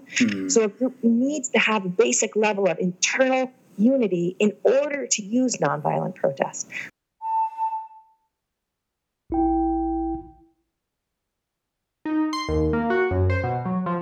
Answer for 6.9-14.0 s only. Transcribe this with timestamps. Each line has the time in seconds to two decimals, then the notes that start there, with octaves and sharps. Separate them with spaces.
7.22 A5
9.30 A1 E4 G5
12.05 D#4
12.33 C6
12.49 D#2
12.73 A#3
12.90 F#4
13.11 F#2
13.30 C5
13.44 B2
13.65 F#3
13.86 F3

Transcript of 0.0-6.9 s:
Mm-hmm. So a group needs to have a basic level of internal unity in order to use nonviolent protest.